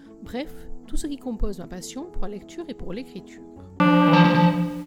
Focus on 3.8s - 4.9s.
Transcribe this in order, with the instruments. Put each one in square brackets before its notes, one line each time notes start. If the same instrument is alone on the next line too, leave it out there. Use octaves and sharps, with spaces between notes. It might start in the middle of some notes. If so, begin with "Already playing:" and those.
Already playing: [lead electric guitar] F3 [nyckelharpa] D4
[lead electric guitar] E3
F3
F3
F3